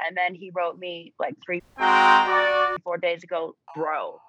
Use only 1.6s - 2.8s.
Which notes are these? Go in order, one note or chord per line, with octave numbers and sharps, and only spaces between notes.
G#3 C4 F#4 G5 A#5
F#4 D5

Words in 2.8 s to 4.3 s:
four days ago bro